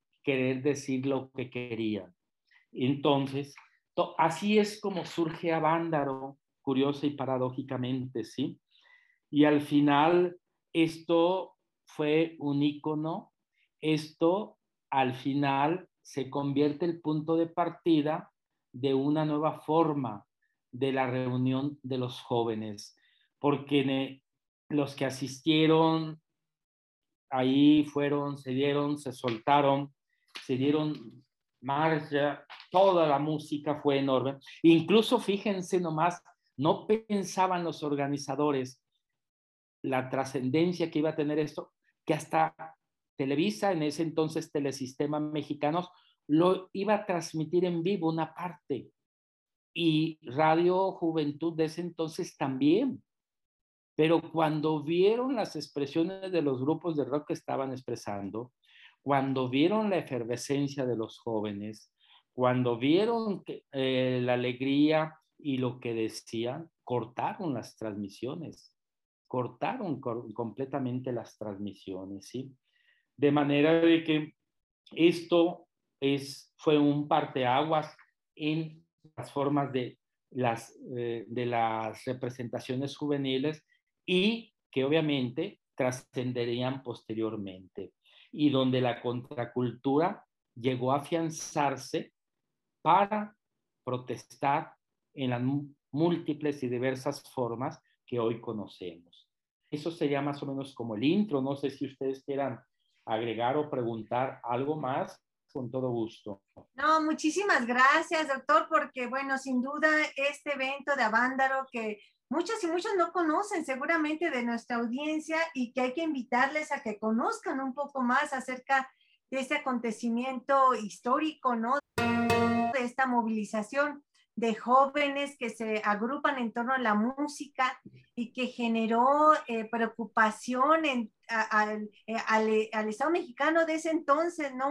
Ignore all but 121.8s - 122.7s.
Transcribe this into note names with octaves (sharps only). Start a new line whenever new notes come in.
A#3
A#3